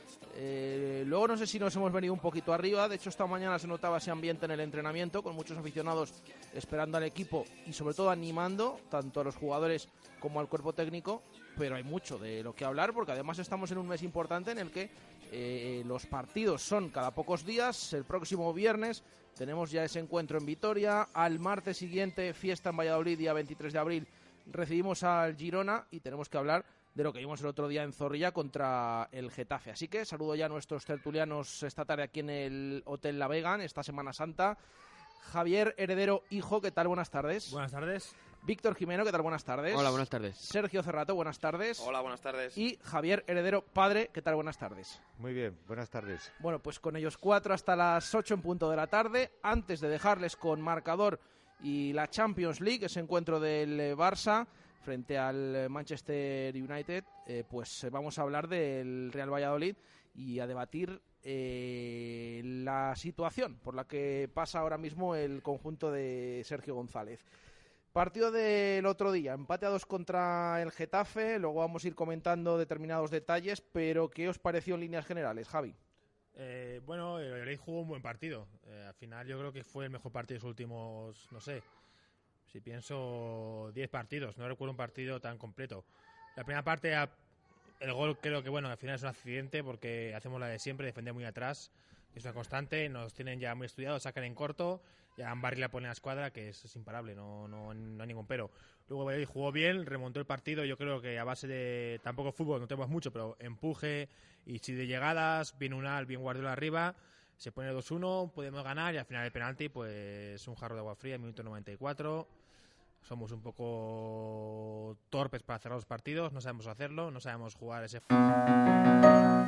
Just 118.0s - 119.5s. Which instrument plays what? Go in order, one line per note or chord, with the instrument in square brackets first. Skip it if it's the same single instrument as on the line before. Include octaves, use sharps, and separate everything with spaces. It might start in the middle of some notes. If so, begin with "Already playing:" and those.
[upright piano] B2
B2
B2
F#3
B2
F#3 D#5
B2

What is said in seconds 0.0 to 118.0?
Eh, luego no sé si nos hemos venido un poquito arriba. De hecho, esta mañana se notaba ese ambiente en el entrenamiento, con muchos aficionados esperando al equipo y sobre todo animando tanto a los jugadores como al cuerpo técnico. Pero hay mucho de lo que hablar porque además estamos en un mes importante en el que eh, los partidos son cada pocos días. El próximo viernes tenemos ya ese encuentro en Vitoria. Al martes siguiente, fiesta en Valladolid, día 23 de abril, recibimos al Girona y tenemos que hablar de lo que vimos el otro día en Zorrilla contra el Getafe. Así que saludo ya a nuestros tertulianos esta tarde aquí en el Hotel La Vega, en esta Semana Santa. Javier Heredero, hijo, ¿qué tal? Buenas tardes. Buenas tardes. Víctor Jimeno, ¿qué tal? Buenas tardes. Hola, buenas tardes. Sergio Cerrato, buenas tardes. Hola, buenas tardes. Y Javier Heredero, padre, ¿qué tal? Buenas tardes. Muy bien, buenas tardes. Bueno, pues con ellos cuatro hasta las ocho en punto de la tarde. Antes de dejarles con marcador y la Champions League, ese encuentro del eh, Barça frente al eh, Manchester United, eh, pues eh, vamos a hablar del Real Valladolid y a debatir eh, la situación por la que pasa ahora mismo el conjunto de Sergio González. Partido del otro día, empate a dos contra el Getafe, luego vamos a ir comentando determinados detalles, pero ¿qué os pareció en líneas generales, Javi? Eh, bueno, el Valladolid jugó un buen partido. Al final yo creo que fue el mejor partido de los últimos, no sé, si pienso 10 partidos. No recuerdo un partido tan completo. La primera parte, el gol creo que bueno, al final es un accidente porque hacemos la de siempre, defender muy atrás. Es una constante, nos tienen ya muy estudiados, sacan en corto, ya Barry la pone a la escuadra, que es, es imparable, no, no, no hay ningún pero. Luego Valladolid jugó bien, remontó el partido, yo creo que a base de, tampoco fútbol, no tenemos mucho, pero empuje y si de llegadas, bien Unal, bien Guardiola arriba, se pone 2-1, podemos ganar y al final el penalti, pues un jarro de agua fría, minuto 94. Somos un poco torpes para cerrar los partidos, no sabemos hacerlo, no sabemos jugar ese